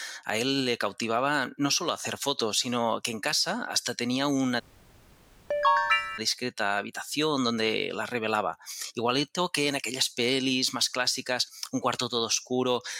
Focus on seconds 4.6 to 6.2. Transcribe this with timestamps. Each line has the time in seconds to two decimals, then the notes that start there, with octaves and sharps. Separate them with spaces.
5.50 D5
5.63 A#5 C#6 G#6
5.77 G6 A6
5.90 E6 A6 B6 D7 F7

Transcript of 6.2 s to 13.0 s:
discreta habitación donde las revelaba. Igualito que en aquellas pelis más clásicas, un cuarto todo oscuro,